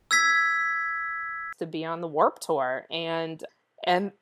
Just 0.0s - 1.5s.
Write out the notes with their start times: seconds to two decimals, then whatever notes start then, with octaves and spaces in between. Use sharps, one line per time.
0.11 E6 G#6 B6